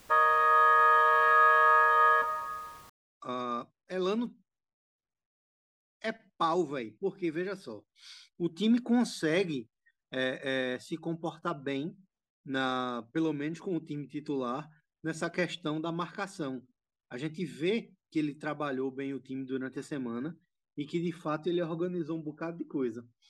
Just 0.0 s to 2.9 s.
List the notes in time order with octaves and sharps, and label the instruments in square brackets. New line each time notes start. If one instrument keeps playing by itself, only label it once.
[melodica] A#4 C#5 D#5